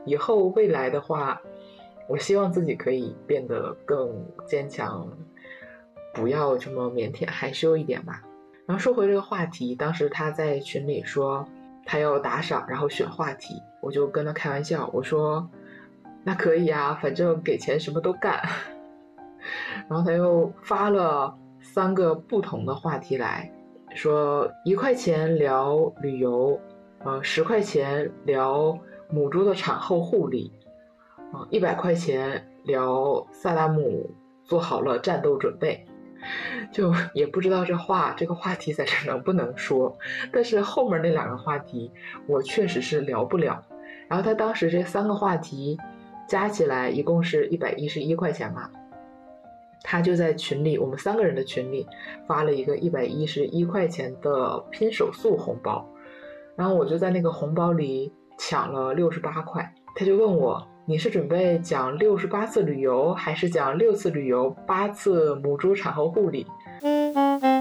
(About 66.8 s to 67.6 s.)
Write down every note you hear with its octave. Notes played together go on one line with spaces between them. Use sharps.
D4
C#4
C4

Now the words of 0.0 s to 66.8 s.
以后未来的话，我希望自己可以变得更坚强，不要这么腼腆害羞一点吧。然后说回这个话题，当时他在群里说他要打赏，然后选话题，我就跟他开玩笑，我说那可以啊，反正给钱什么都干。然后他又发了三个不同的话题来说：一块钱聊旅游，呃，十块钱聊母猪的产后护理，啊，一百块钱聊萨达姆做好了战斗准备。就也不知道这话这个话题在这能不能说，但是后面那两个话题我确实是聊不了。然后他当时这三个话题加起来一共是一百一十一块钱嘛，他就在群里我们三个人的群里发了一个一百一十一块钱的拼手速红包，然后我就在那个红包里抢了六十八块，他就问我。你是准备讲六十八次旅游，还是讲六次旅游八次母猪产后护理？